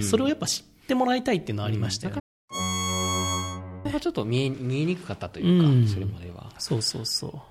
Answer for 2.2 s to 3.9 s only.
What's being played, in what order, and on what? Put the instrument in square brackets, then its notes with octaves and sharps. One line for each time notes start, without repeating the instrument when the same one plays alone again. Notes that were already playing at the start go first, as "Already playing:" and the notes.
[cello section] F#2 [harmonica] C#6